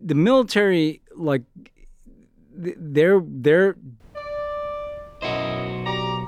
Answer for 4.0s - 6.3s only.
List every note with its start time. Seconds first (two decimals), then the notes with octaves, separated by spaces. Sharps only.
4.16 D5
5.22 B1 F#2 E4 F#4 C5 D#5
5.86 G4 D5 A#5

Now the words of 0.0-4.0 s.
the military like th- their their